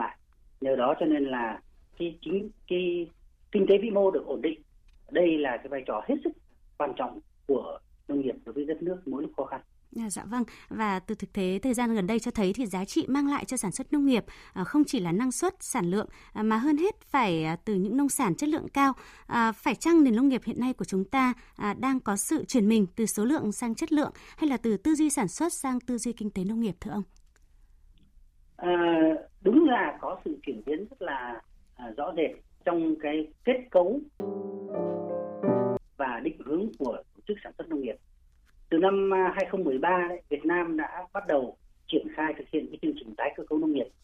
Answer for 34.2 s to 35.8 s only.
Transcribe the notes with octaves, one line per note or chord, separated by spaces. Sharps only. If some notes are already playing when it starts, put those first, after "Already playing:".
Already playing: G#2 G3
D#5
G#2 F3 D5
C5
B2 G3 D5